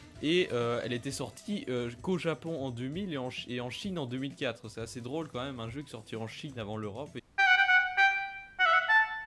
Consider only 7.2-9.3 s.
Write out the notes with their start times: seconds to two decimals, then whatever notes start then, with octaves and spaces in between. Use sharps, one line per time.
7.38 G5
7.47 F#5
7.58 G5
7.68 F#5
7.98 G5
8.59 F#5
8.66 E5
8.73 F#5
8.89 A5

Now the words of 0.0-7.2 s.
Et euh, elle était sortie euh, qu'au Japon en 2000 et en, Ch- et en Chine en 2004. C'est assez drôle quand même, un jeu qui est sorti en Chine avant l'Europe, et